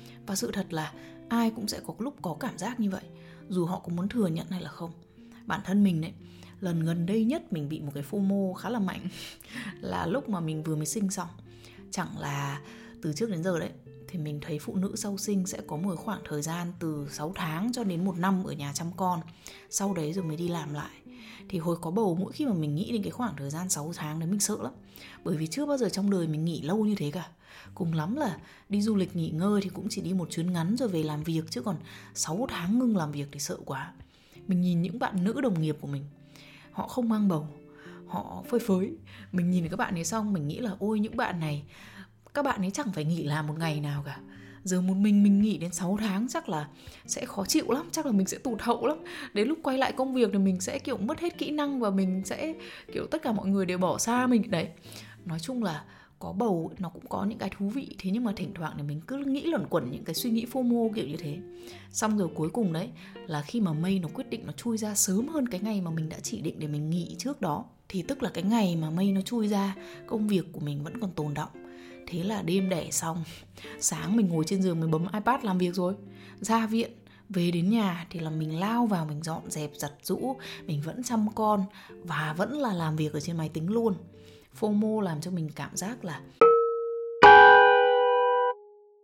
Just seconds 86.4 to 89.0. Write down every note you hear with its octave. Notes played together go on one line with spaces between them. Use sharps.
A#4
G#4 B4 G5 G#5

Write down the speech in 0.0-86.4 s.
Và sự thật là, ai cũng sẽ có lúc có cảm giác như vậy, dù họ có muốn thừa nhận hay là không. Bản thân mình đấy lần gần đây nhất mình bị một cái FOMO khá là mạnh, là lúc mà mình vừa mới sinh xong. Chẳng là từ trước đến giờ đấy, thì mình thấy phụ nữ sau sinh sẽ có một khoảng thời gian từ 6 tháng cho đến một năm ở nhà chăm con. Sau đấy rồi mới đi làm lại. Thì hồi có bầu, mỗi khi mà mình nghĩ đến cái khoảng thời gian 6 tháng đấy mình sợ lắm. Bởi vì chưa bao giờ trong đời mình nghỉ lâu như thế cả. Cùng lắm là đi du lịch nghỉ ngơi thì cũng chỉ đi một chuyến ngắn rồi về làm việc, chứ còn 6 tháng ngưng làm việc thì sợ quá. Mình nhìn những bạn nữ đồng nghiệp của mình, họ không mang bầu, họ phơi phới. Mình nhìn các bạn ấy xong, mình nghĩ là, ôi, những bạn này các bạn ấy chẳng phải nghỉ làm một ngày nào cả. Giờ một mình mình nghỉ đến 6 tháng chắc là sẽ khó chịu lắm, chắc là mình sẽ tụt hậu lắm. Đến lúc quay lại công việc thì mình sẽ, kiểu, mất hết kỹ năng và mình sẽ, kiểu, tất cả mọi người đều bỏ xa mình đấy. Nói chung là có bầu nó cũng có những cái thú vị, thế nhưng mà thỉnh thoảng thì mình cứ nghĩ luẩn quẩn những cái suy nghĩ fomo kiểu như thế. Xong rồi cuối cùng đấy, là khi mà mây nó quyết định nó chui ra sớm hơn cái ngày mà mình đã chỉ định để mình nghỉ trước đó, thì tức là cái ngày mà mây nó chui ra, công việc của mình vẫn còn tồn động thế là đêm đẻ xong. Sáng mình ngồi trên giường mình bấm ipad làm việc rồi. Ra viện, về đến nhà thì là mình lao vào mình dọn dẹp, giặt rũ mình vẫn chăm con và vẫn là làm việc ở trên máy tính luôn. FOMO làm cho mình cảm giác là